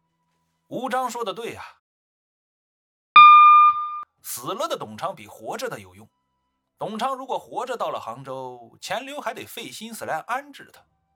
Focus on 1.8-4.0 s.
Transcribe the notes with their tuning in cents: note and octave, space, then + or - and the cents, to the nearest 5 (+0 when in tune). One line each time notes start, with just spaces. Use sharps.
D6 +45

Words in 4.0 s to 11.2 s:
死了的董昌比活着的有用。董昌如果活着到了杭州，钱刘还得费心思来安置他。